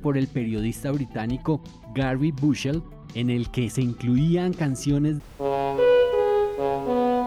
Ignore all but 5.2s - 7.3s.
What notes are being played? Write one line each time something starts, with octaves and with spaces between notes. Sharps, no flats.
C#3
B4
G#4
C#3
B3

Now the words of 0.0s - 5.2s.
por el periodista británico Gary Bushell, en el que se incluían canciones